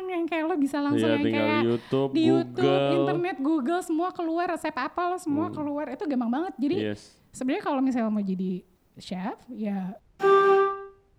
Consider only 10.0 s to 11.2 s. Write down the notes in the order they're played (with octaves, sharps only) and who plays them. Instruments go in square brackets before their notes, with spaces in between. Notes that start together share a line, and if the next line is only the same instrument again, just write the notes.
[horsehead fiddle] G4